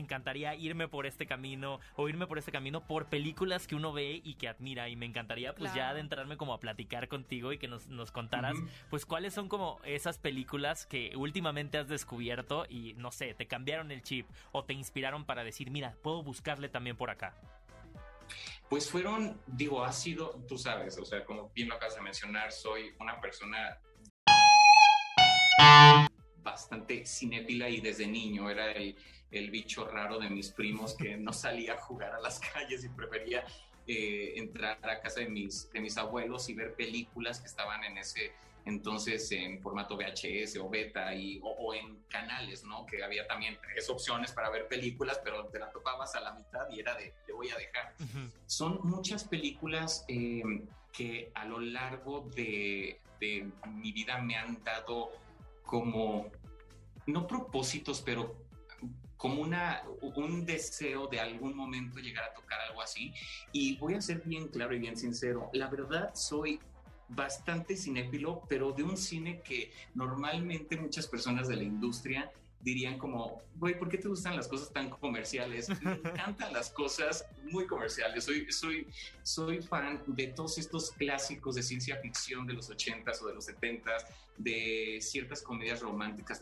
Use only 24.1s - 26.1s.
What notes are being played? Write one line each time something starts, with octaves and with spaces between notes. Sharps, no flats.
G#5
F#5
D3